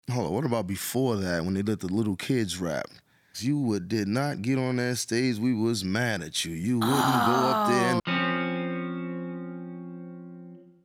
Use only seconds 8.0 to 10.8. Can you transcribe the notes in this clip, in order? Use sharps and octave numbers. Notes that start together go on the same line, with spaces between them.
F3 C4 C#4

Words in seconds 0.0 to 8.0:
Hold on, what about before that when they let the little kids rap? You would did not get on that stage. We was mad at you. You wouldn't go up there Oh.